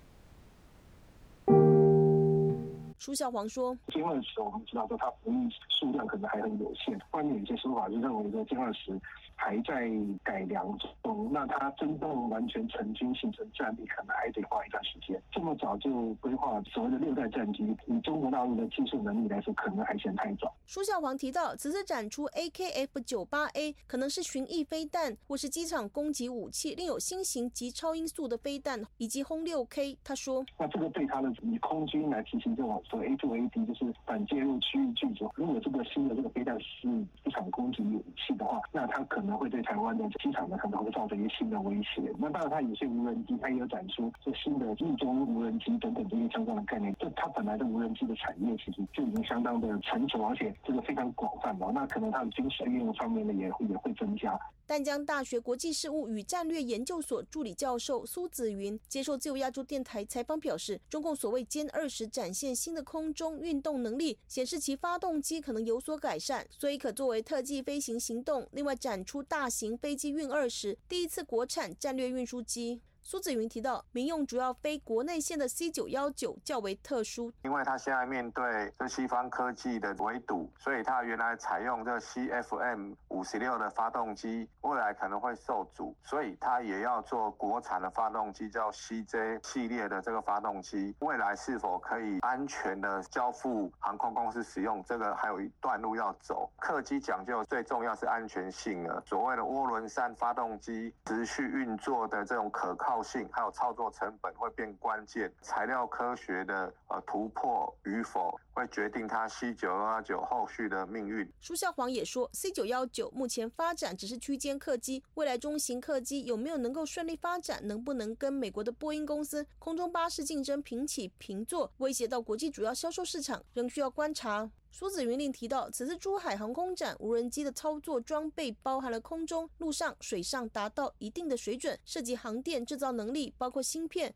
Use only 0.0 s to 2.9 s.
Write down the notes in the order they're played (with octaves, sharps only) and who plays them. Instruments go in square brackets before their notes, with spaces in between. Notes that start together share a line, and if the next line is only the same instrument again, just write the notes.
[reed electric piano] D#3 A#3 G4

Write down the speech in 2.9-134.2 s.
舒孝煌说：“歼二十我们知道说它服役数量可能还很有限，外面有些说法就认为说歼二十。”还在改良中，那它真正完全成军形成战力，可能还得花一段时间。这么早就规划所谓的六代战机，以中国大陆的技术能力来说，可能还嫌太早。舒孝煌提到，此次展出 AKF 九八 A 可能是巡弋飞弹或是机场攻击武器。另有新型及超音速的飞弹以及轰六 K。他说：“那这个对他的以空军来进行这种所谓 A to A D，就是反介入区域拒止。如果这个新的这个飞弹是机场攻击武器的话，那它可可能会对台湾的机场呢可能会造成一些新的威胁。那当然，它有些无人机，它也有展出这新的逆中无人机等等这些相关的概念。这它本来的无人机的产业其实就已经相当的成熟，而且这个非常广泛了。那可能它的军事应用方面呢也会也会增加。”淡江大学国际事务与战略研究所助理教授苏子云接受自由亚洲电台采访表示，中共所谓歼二十展现新的空中运动能力，显示其发动机可能有所改善，所以可作为特技飞行行动。另外，展出大型飞机运二十第一次国产战略运输机。苏子云提到，民用主要飞国内线的 C 九幺九较为特殊，因为它现在面对这西方科技的围堵，所以它原来采用这 CFM 五十六的发动机，未来可能会受阻，所以它也要做国产的发动机，叫 CJ 系列的这个发动机，未来是否可以安全的交付航空公司使用，这个还有一段路要走。客机讲究最重要是安全性了，所谓的涡轮扇发动机持续运作的这种可靠。性还有操作成本会变关键，材料科学的呃突破与否会决定它 C 九幺九后续的命运。舒孝煌也说，C 九幺九目前发展只是区间客机，未来中型客机有没有能够顺利发展，能不能跟美国的波音公司空中巴士竞争平起平坐，威胁到国际主要销售市场，仍需要观察。苏子云另提到，此次珠海航空展，无人机的操作装备包含了空中、陆上、水上，达到一定的水准，涉及航电制造能力，包括芯片。